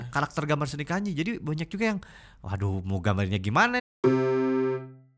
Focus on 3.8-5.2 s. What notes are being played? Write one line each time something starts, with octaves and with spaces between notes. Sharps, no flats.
C3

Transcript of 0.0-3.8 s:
karakter gambar seni kanji. Jadi banyak juga yang waduh mau gambarnya gimana